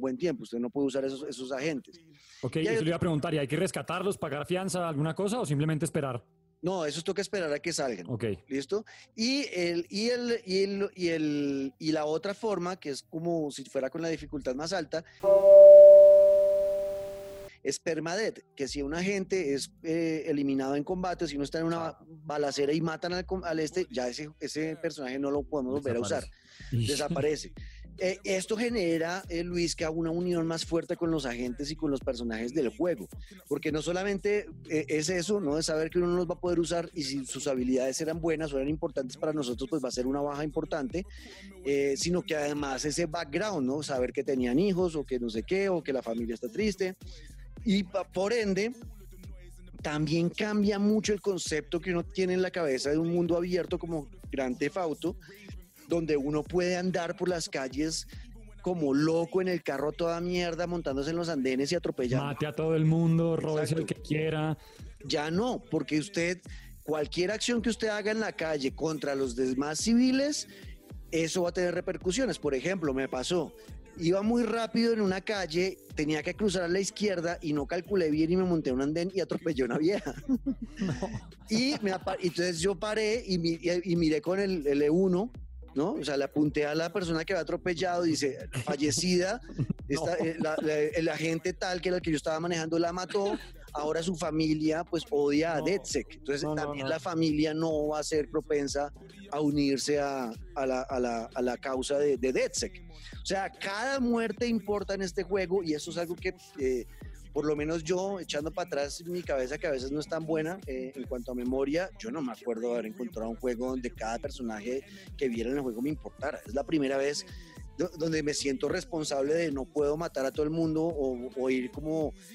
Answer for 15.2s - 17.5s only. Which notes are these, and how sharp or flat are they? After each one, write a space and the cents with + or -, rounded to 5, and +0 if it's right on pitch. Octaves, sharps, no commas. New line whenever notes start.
G3 +5